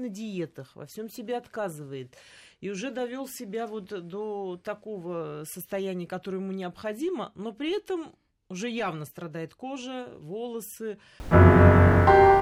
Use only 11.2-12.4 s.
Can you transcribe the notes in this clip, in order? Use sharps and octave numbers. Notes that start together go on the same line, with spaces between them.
F#1 F2 B2 E3
F#4 G4 A#5 C6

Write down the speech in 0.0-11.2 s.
на диетах, во всем себе отказывает, и уже довел себя вот до такого состояния, которое ему необходимо, но при этом уже явно страдает кожа, волосы,